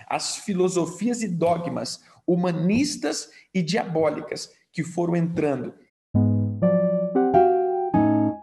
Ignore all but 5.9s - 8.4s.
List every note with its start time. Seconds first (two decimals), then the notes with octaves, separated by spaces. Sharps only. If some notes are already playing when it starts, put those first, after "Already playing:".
6.14 G#2 G#3 B3
6.62 F3 F#3 D5
7.15 C4 G4 F#5
7.34 F#4 G4 F5 G5
7.94 A2 C#4 D#4 G#5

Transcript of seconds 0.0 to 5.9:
as filosofias e dogmas humanistas e diabólicas que foram entrando,